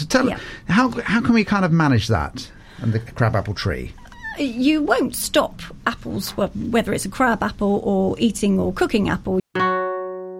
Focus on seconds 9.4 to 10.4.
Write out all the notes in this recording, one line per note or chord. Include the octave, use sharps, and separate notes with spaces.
F#3 F#4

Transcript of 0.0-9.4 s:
So tell Yeah. how how can we kind of manage that and the crabapple tree? You won't stop apples, well, whether it's a crab apple or eating or cooking apple,